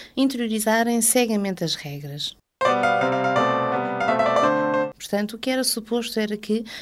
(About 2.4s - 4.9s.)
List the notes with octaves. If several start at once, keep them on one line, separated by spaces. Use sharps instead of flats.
C5
B2 G3 B3 D5
F5
C3 G3 C4 F5
F5
F5
B2 A3 C4 D5
C3 G3 B3
F5
B2 A3 C4 E5
E5
D5
D5
D3 A3 C4 C5
C5